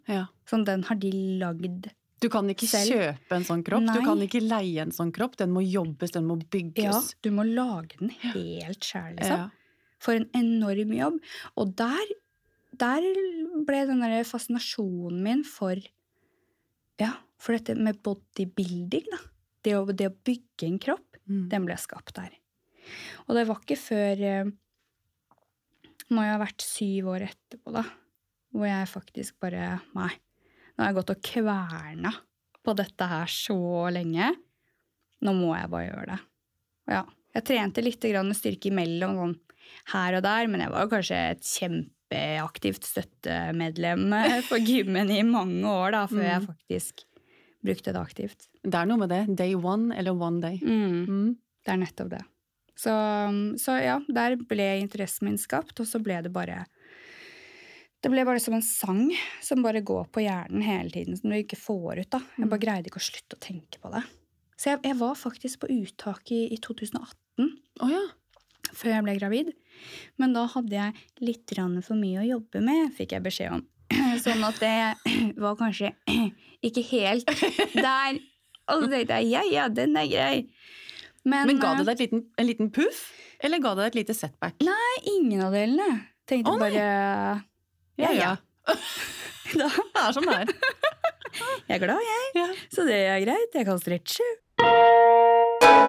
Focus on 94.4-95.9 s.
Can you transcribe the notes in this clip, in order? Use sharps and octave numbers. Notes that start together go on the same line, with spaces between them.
A#4 F5
A3 C#4 B4